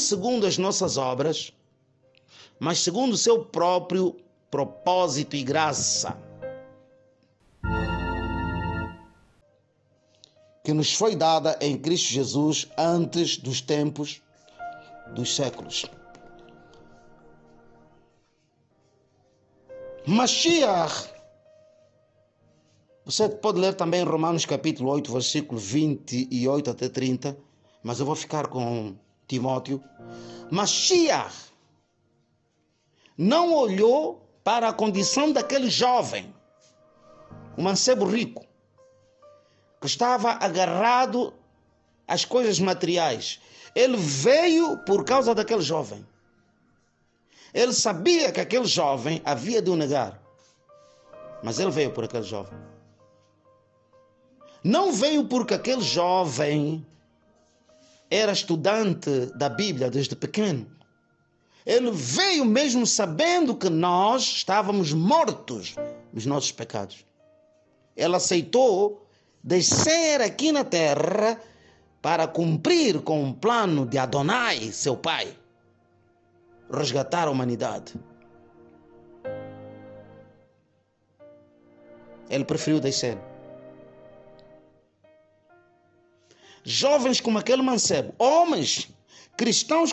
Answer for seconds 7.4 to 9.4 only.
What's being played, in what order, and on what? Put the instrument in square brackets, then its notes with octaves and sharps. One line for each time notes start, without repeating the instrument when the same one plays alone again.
[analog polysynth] A1 F2 A2 A5 A#5 F6